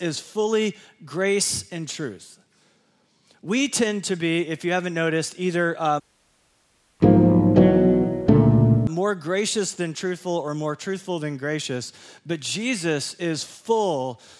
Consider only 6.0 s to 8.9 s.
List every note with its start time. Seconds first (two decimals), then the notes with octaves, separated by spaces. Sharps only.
7.02 B1 G#2 F3 A#3
7.56 B1 B2 E3 F#3
8.28 C#2 A#2 D3 A3